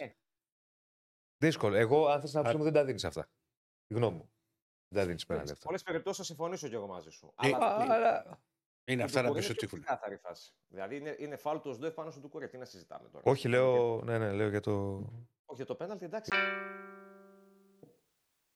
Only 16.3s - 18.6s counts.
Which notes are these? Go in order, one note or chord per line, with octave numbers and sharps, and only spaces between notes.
G3 F#4 D5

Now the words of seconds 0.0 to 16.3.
Ε. Δύσκολο. Εγώ, αν θες να ψούμε, δεν τα δίνεις αυτά. Η γνώμη μου. Δεν τα δίνεις πέρα Σε αυτά. πολλές περιπτώσεις θα συμφωνήσω και εγώ μαζί σου. Ε, Αλλά αυτή- Αλλά- Είναι του αυτά να Ντουκουρέ πει είναι ότι πιο έχουν. ξεκάθαρη φάση. Δηλαδή είναι, είναι φάουλ το ΣΔΟΕ πάνω στον Ντουκουρέ. Τι να συζητάμε τώρα. Όχι, λέω, ναι, ναι, λέω για το. Όχι, για το πέναλτι εντάξει.